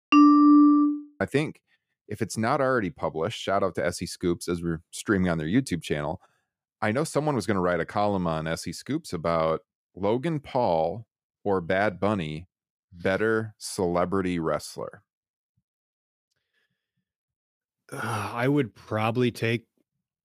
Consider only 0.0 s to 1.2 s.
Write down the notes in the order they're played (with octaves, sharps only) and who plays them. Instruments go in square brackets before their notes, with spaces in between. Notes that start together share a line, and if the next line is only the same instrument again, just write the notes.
[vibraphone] D4